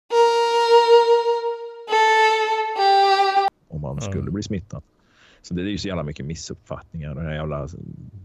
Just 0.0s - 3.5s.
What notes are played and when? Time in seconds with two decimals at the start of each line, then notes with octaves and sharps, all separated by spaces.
0.12 A#4
1.89 A4
2.77 G4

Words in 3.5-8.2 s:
om man Mm. skulle bli smittad. Så det är ju så jävla mycket missuppfattningar. Det här jävla